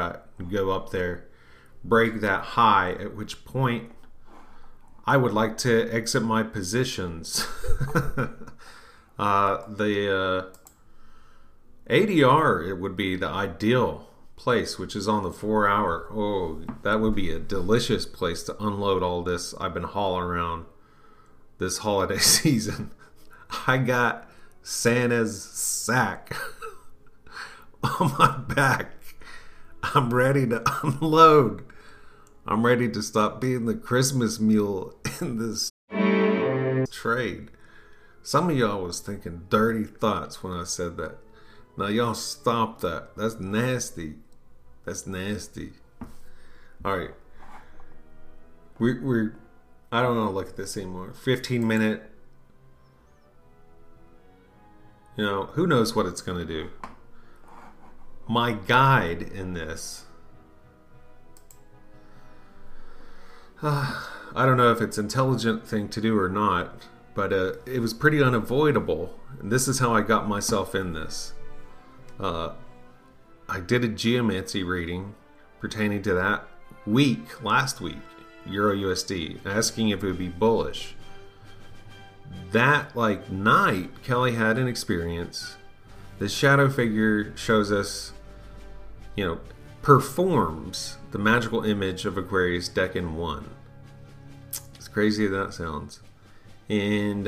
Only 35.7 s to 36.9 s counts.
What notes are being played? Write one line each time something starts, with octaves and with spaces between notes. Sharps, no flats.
G3 A3 C#4 D#4 E4
C3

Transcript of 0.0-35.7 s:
at go up there, break that high, at which point I would like to exit my positions. uh, the uh, ADR it would be the ideal place, which is on the four hour. Oh, that would be a delicious place to unload all this I've been hauling around this holiday season. I got Santa's sack on my back. I'm ready to unload. I'm ready to stop being the Christmas mule in this